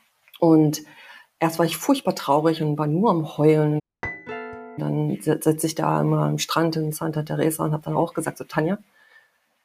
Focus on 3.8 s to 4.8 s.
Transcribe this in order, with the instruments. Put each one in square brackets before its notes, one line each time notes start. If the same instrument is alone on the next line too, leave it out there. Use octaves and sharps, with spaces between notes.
[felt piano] B6
[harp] B3 A4 F5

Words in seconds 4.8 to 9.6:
Dann sitze ich da immer am Strand in Santa Teresa und habe dann auch gesagt, so Tanja,